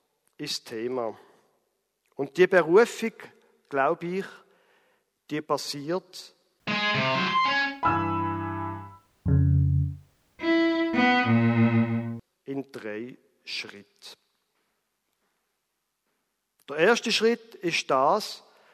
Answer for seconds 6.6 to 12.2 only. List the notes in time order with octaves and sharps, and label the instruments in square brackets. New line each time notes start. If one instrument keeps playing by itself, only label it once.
[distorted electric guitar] G#3 G#4
C3
F#3 C5
C6
C#4 C#5
[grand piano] G2 E3 G#5 [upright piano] B5 E6
[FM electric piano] F2 C#3
[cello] E4
B3
A#2